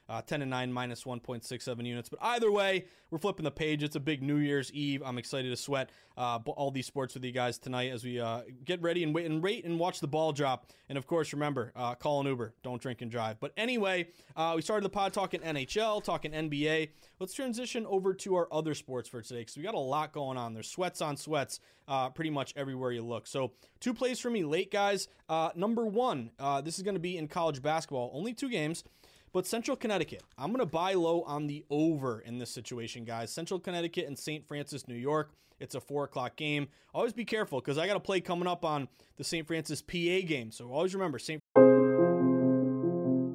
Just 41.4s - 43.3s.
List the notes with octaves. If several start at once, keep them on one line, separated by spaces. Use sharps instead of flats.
C3 G#4 C5
C4
F3
C3
C3
C4
F3
C3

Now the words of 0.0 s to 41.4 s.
Uh, Ten and nine minus one point six seven units. But either way, we're flipping the page. It's a big New Year's Eve. I'm excited to sweat uh, all these sports with you guys tonight as we uh, get ready and wait and rate and watch the ball drop. And of course, remember, uh, call an Uber. Don't drink and drive. But anyway, uh, we started the pod talking NHL, talking NBA. Let's transition over to our other sports for today because we got a lot going on. There's sweats on sweats pretty much everywhere you look. So two plays for me late, guys. number one. Uh, this is going to be in college basketball. Only two games. But Central Connecticut, I'm going to buy low on the over in this situation, guys. Central Connecticut and St. Francis, New York. It's a four o'clock game. Always be careful because I got a play coming up on the St. Francis PA game. So always remember St.